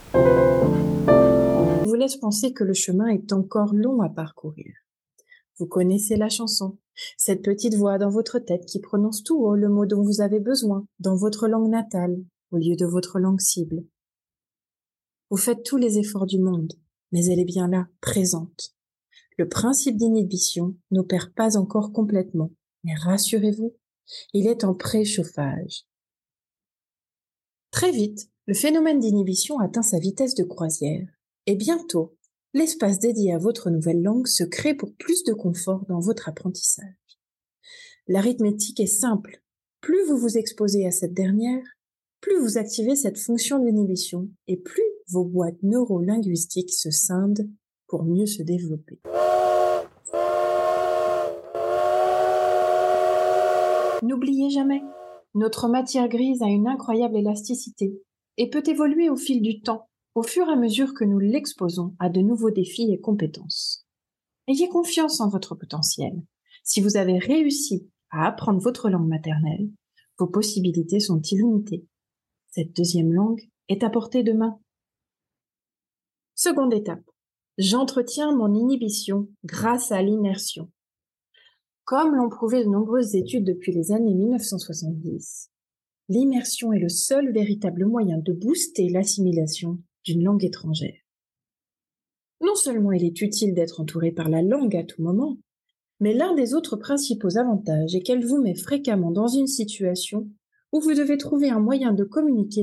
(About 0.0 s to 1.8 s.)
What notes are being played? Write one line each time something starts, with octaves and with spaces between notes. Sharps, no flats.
D2 C3 F3 C5
B4
C5
F2 D3 A3
C2 C3 F3 A3 D5
E2 D3 F3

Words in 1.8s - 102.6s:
vous laissent penser que le chemin est encore long à parcourir. Vous connaissez la chanson, cette petite voix dans votre tête qui prononce tout haut le mot dont vous avez besoin dans votre langue natale au lieu de votre langue cible. Vous faites tous les efforts du monde, mais elle est bien là, présente. Le principe d'inhibition n'opère pas encore complètement, mais rassurez-vous, il est en préchauffage. Très vite, le phénomène d'inhibition atteint sa vitesse de croisière, et bientôt, l'espace dédié à votre nouvelle langue se crée pour plus de confort dans votre apprentissage. L'arithmétique est simple. Plus vous vous exposez à cette dernière, plus vous activez cette fonction d'inhibition et plus vos boîtes neurolinguistiques se scindent pour mieux se développer. N'oubliez jamais, notre matière grise a une incroyable élasticité et peut évoluer au fil du temps, au fur et à mesure que nous l'exposons à de nouveaux défis et compétences. Ayez confiance en votre potentiel. Si vous avez réussi à apprendre votre langue maternelle, vos possibilités sont illimitées. Cette deuxième langue est à portée de main. Seconde étape. J'entretiens mon inhibition grâce à l'immersion. Comme l'ont prouvé de nombreuses études depuis les années 1970, l'immersion est le seul véritable moyen de booster l'assimilation d'une langue étrangère. Non seulement il est utile d'être entouré par la langue à tout moment, mais l'un des autres principaux avantages est qu'elle vous met fréquemment dans une situation où vous devez trouver un moyen de communiquer